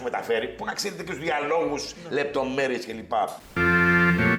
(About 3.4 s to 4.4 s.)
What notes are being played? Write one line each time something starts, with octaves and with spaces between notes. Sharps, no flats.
F2 F3 C4 F4 A4 D6
A#2 F3 F#3 A3 G4 C#5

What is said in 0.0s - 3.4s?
μεταφέρει, που να ξέρει τέτοιους διαλόγους, Ναι. λεπτομέρειες κλπ.